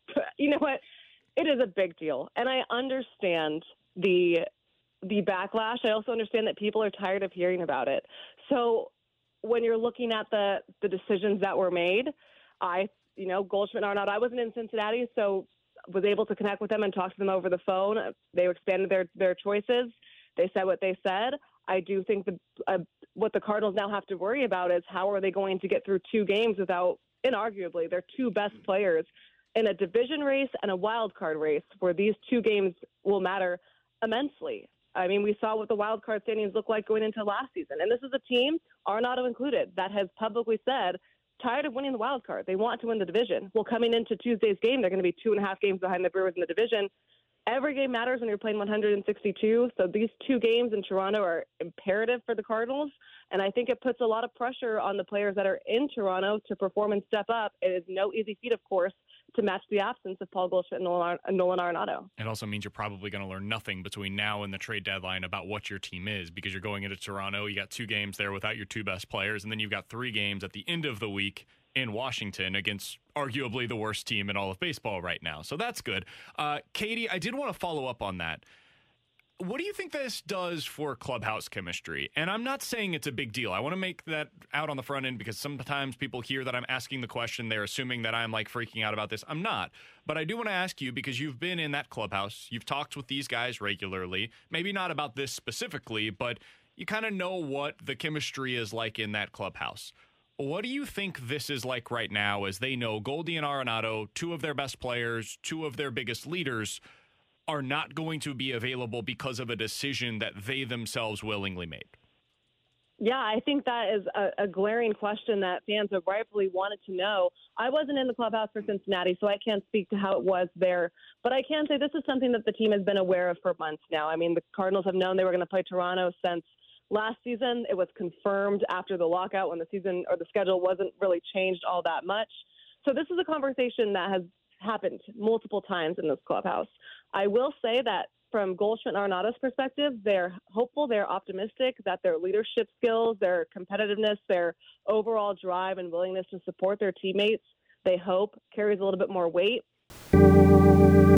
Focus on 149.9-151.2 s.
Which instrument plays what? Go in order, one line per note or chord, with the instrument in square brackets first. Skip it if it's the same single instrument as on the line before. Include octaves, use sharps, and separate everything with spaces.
[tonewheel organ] F2 D3 G3 G4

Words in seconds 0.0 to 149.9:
you know what, it is a big deal, and I understand the the backlash. I also understand that people are tired of hearing about it. So when you're looking at the the decisions that were made, I you know Goldschmidt and Arenado. I wasn't in Cincinnati, so was able to connect with them and talk to them over the phone. They expanded their their choices. They said what they said. I do think the uh, what the Cardinals now have to worry about is how are they going to get through two games without, inarguably, their two best players in a division race and a wild card race, where these two games will matter immensely. I mean, we saw what the wild card standings look like going into last season, and this is a team, Arenado included, that has publicly said tired of winning the wild card. They want to win the division. Well, coming into Tuesday's game, they're going to be two and a half games behind the Brewers in the division. every game matters when you're playing 162. So these two games in Toronto are imperative for the Cardinals. And I think it puts a lot of pressure on the players that are in Toronto to perform and step up. It is no easy feat, of course, to match the absence of Paul Goldschmidt and Nolan, Nolan Arenado. It also means you're probably going to learn nothing between now and the trade deadline about what your team is because you're going into Toronto. You got two games there without your two best players, and then you've got three games at the end of the week in Washington against arguably the worst team in all of baseball right now. So that's good. Uh, Katie, I did want to follow up on that. What do you think this does for clubhouse chemistry? And I'm not saying it's a big deal. I want to make that out on the front end because sometimes people hear that I'm asking the question, they're assuming that I'm like freaking out about this. I'm not. But I do want to ask you because you've been in that clubhouse, you've talked with these guys regularly, maybe not about this specifically, but you kind of know what the chemistry is like in that clubhouse. What do you think this is like right now as they know Goldie and Arenado, two of their best players, two of their biggest leaders, are not going to be available because of a decision that they themselves willingly made? Yeah, I think that is a, a glaring question that fans have rightfully wanted to know. I wasn't in the clubhouse for Cincinnati, so I can't speak to how it was there. But I can say this is something that the team has been aware of for months now. I mean, the Cardinals have known they were going to play Toronto since– last season. It was confirmed after the lockout when the season or the schedule wasn't really changed all that much. So this is a conversation that has happened multiple times in this clubhouse. I will say that from Goldschmidt and Arenado's perspective, they're hopeful, they're optimistic that their leadership skills, their competitiveness, their overall drive and willingness to support their teammates, they hope carries a little bit more weight